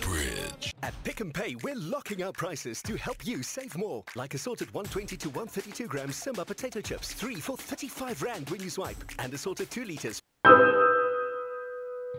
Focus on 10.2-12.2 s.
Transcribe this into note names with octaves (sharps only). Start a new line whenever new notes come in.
B4 D#6 E6 G6